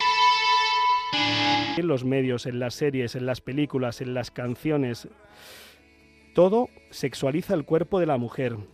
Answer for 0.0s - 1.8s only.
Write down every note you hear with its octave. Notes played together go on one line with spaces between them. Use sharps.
A4 A5 B5
A2 D4 G#5